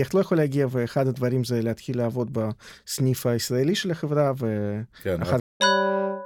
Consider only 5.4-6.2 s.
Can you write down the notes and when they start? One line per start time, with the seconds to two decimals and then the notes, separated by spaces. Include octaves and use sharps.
5.61 G3 C#5 B5 F#6